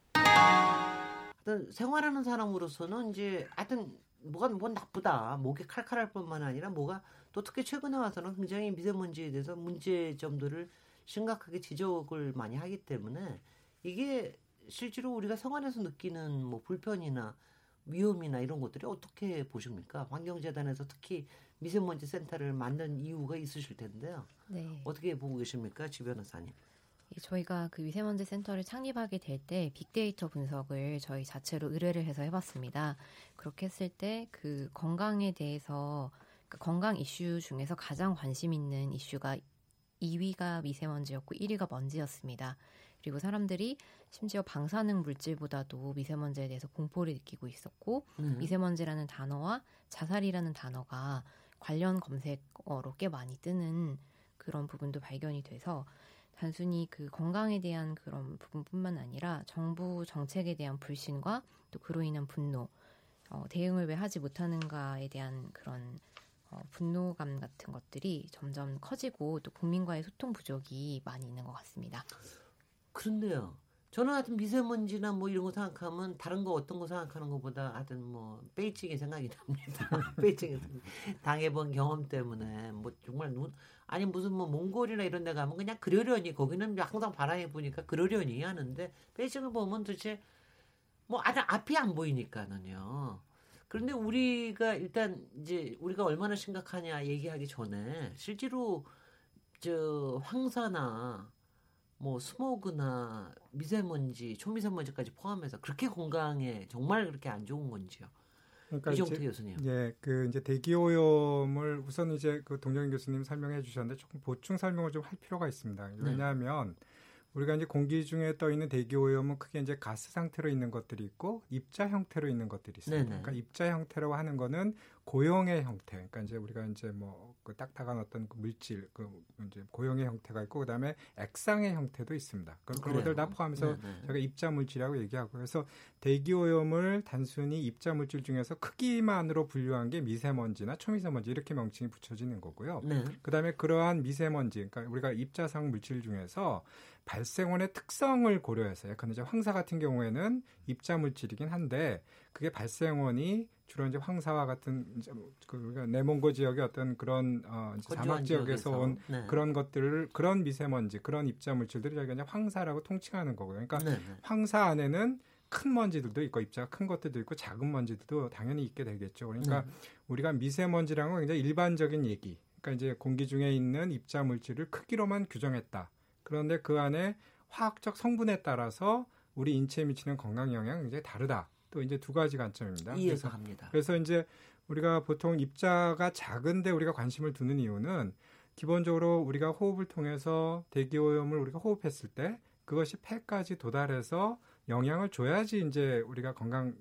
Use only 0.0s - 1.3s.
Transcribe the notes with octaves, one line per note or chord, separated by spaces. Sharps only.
D#4
G#4
F#3